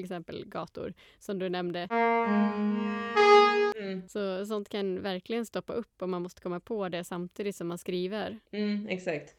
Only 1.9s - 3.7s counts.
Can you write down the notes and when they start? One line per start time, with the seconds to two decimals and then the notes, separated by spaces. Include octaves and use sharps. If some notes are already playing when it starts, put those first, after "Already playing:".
Already playing: A#3
2.24 G#3
2.70 A#3
3.16 G#4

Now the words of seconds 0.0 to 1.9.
exempel gator, som du nämnde.